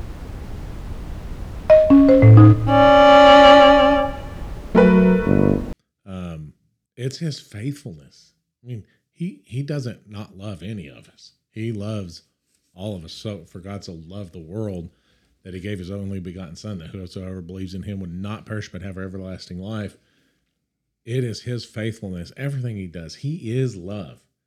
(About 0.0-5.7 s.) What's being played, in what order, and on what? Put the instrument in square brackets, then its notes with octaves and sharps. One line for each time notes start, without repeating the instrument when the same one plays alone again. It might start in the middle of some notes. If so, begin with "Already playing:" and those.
[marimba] D#5
C#4
C5
A2
D#4
[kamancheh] C#4 D5
[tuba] F#3 [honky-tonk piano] A3 A#4 B4
[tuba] G1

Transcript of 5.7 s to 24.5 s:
Um it's his faithfulness. I mean he he doesn't not love any of us he loves all of us so for god so loved the world that he gave his only begotten son that whosoever believes in him would not perish but have everlasting life it is his faithfulness everything he does he is love